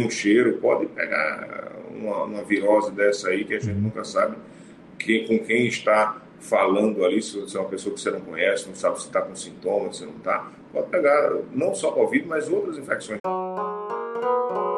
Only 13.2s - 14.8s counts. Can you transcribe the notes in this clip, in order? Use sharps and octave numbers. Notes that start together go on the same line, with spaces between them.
F#3
G#3
A#3
A#3
B3
F#3
G#3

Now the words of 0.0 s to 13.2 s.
um cheiro, pode pegar uma, uma virose dessa aí que a gente nunca sabe que, com quem está falando ali, se você é uma pessoa que você não conhece, não sabe se está com sintomas, se não está, pode pegar não só Covid, mas outras infecções